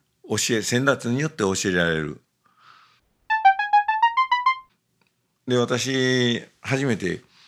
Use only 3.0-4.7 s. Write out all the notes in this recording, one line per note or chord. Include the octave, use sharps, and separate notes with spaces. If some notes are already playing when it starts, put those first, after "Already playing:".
A5
G5
G#5
G#5
A5
A#5
C6
B5
C6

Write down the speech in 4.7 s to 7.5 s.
で私初めて、